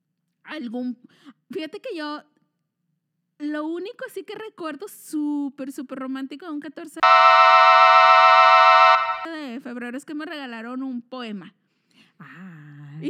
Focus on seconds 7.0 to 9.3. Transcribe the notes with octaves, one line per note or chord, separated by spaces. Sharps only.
E5 F#5 A#5 C6 D6 E6